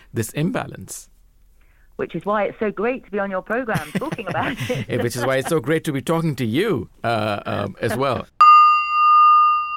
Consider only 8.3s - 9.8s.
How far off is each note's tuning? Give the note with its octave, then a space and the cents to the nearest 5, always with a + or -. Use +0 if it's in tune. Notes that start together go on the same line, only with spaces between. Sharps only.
D#6 -40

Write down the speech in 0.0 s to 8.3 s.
this imbalance. Which is why it's so great to be on your program talking about it. Which is why it's so great to be talking to you uh, um, as well.